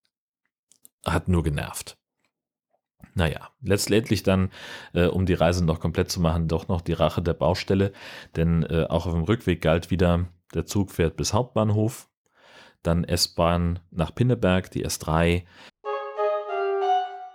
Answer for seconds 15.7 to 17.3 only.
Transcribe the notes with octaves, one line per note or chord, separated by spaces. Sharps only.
G#4 C#5
G#4 D#5
G4 F5
F#5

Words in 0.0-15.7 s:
Hat nur genervt. Naja, letztendlich dann, äh, um die Reise noch komplett zu machen, doch noch die Rache der Baustelle, denn äh, auch auf dem Rückweg galt wieder, der Zug fährt bis Hauptbahnhof, dann S-Bahn nach Pinneberg, die S3